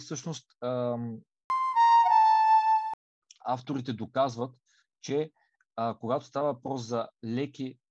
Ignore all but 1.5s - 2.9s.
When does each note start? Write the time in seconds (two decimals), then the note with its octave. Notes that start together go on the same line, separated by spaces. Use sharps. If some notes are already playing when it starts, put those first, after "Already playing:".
Already playing: C6
1.75 A#5
2.05 F#5
2.09 A5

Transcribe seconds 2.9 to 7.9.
авторите доказват, че а, когато става въпрос за леки